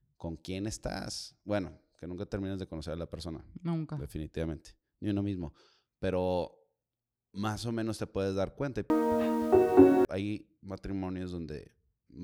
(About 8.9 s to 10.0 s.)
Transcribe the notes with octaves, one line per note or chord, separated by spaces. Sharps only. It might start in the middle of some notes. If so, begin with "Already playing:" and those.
Already playing: A#3 D#4
F#4
C#4 F#4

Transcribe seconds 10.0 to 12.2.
Hay matrimonios donde